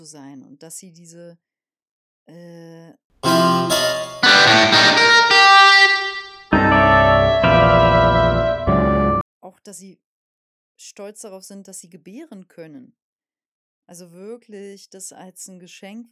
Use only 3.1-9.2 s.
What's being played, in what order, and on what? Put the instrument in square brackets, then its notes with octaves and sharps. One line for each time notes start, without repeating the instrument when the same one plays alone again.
[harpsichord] C3 F3 E4 F4 B5
C#5 D#5 F5 A5 B5
[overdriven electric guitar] G3 B3
A2
G3 D#4
A#4
G4
[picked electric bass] C2 G2 C3 [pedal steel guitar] D#4 [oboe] A4 [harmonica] A#5
[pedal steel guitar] C#5 D5 [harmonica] E5
[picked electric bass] A#1 E2 [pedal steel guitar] C5 D5 F5 [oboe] B5
[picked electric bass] C#2 G#2 F#3 [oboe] D5